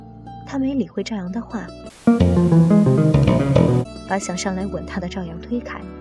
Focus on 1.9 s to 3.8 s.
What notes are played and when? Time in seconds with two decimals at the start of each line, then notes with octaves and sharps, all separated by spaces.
2.07 A#3
2.20 F2
2.37 F3
2.52 E3
2.70 G#3
2.86 C3
2.98 D#3
3.13 C#2
3.27 A#1
3.39 C#3
3.55 E1
3.68 B2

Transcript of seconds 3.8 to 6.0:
把想上来吻他的赵阳推开，